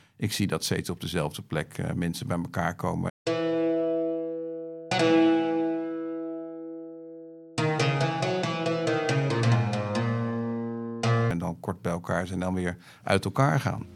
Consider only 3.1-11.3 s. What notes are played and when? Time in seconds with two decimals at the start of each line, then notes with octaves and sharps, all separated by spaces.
3.27 E3
4.91 F#3
4.99 E3
7.58 D#3
7.80 C#3
8.01 E3
8.22 F#3
8.43 E3
8.66 E3
8.87 D#3
9.09 C#3
9.30 A#2
9.43 A#2
9.52 G#2
9.73 G#2
9.95 A#2
11.03 A#2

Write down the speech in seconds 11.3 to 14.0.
en dan kort bij elkaar zijn en dan weer uit elkaar gaan.